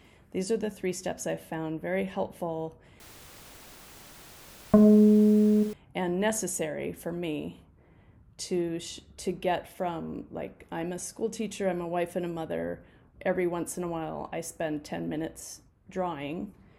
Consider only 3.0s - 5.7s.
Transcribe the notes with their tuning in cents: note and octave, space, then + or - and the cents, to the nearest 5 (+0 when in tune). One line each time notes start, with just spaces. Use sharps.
G#3 +30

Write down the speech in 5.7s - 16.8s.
and necessary for me to to get from like I'm a school teacher, I'm a wife and a mother. Every once in a while I spend 10 minutes drawing